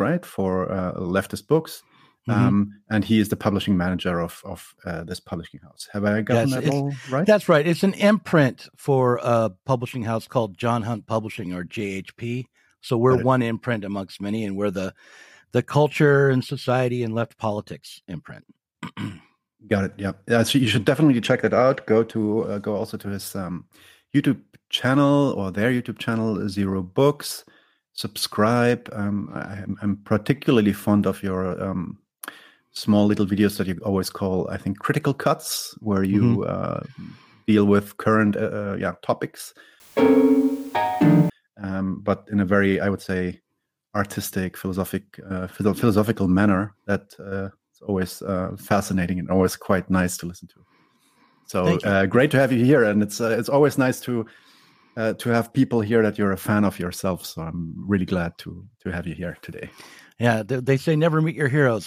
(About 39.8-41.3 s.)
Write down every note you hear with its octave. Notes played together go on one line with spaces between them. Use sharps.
C4 C#4 A4 A#4 C5 C#5
D#5 F#5 G#5 A#5
D3 D#3 F3 A3 D4 D#4